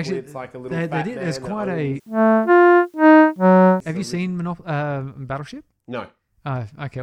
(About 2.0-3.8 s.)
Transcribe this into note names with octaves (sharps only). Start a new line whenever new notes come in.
A3
F4
D#4
F#3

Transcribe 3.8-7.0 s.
Have you seen Monop- uh, Battleship? No. Oh, okay.